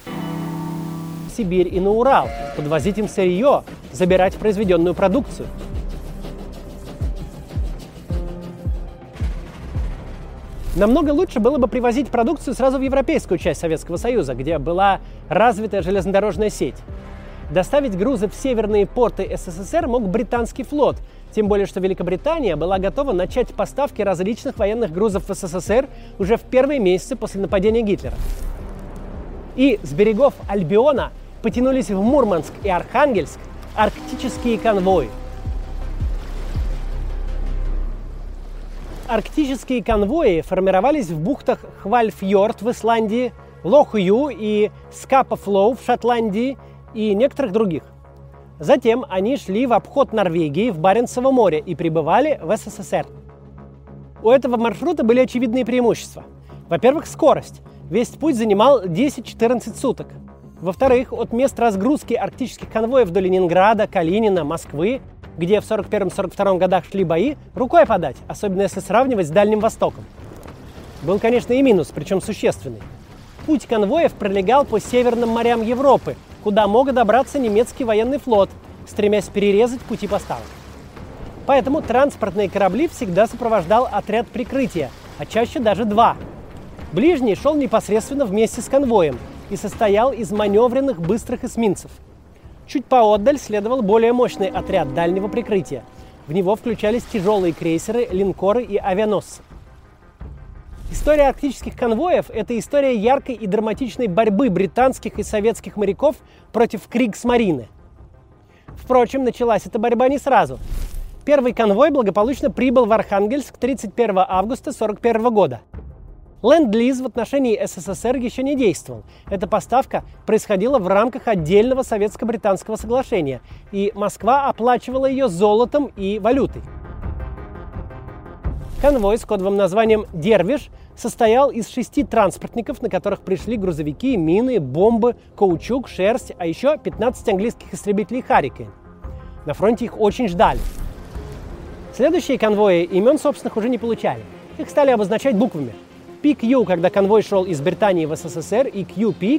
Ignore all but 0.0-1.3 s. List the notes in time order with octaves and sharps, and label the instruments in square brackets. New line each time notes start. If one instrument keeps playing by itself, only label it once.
[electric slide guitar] G2 E3 B3